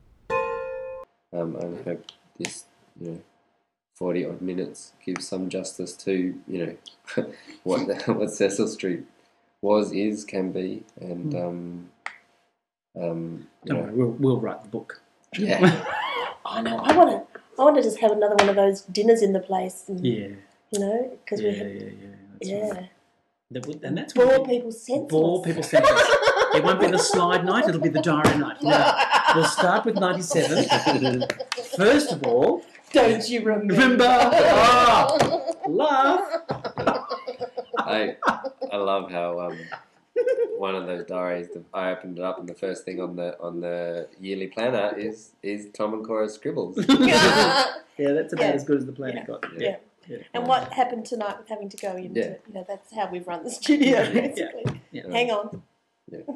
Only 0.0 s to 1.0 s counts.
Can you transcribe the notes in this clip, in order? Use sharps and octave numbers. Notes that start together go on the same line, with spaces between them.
A#4 C5 A5 C6 D#7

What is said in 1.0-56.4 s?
um, I hope this you know forty odd minutes gives some justice to you know what what Cecil Street was, is, can be, and Mm. Um, Don't worry, we'll, we'll write the book. yeah, I know. I want to. I want to just have another one of those dinners in the place. And, Yeah. You know, because Yeah, we yeah, have, yeah. That's yeah, right. That would- And that's bore what people senseless. bore people senseless. it won't be the slide night, it'll be the diary night. No. We'll start with 97. First of all, Don't you remember? remember, ah, laugh. I I love how um, one of those diaries. The, I opened it up, and the first thing on the on the yearly planner is is Tom and Cora's scribbles. yeah. Yeah, that's about Yeah. as good as the planner Yeah. got. Yeah. Yeah. And what happened tonight with having to go into, Yeah. you know, that's how we've run the studio basically. Yeah. Hang on. Yeah.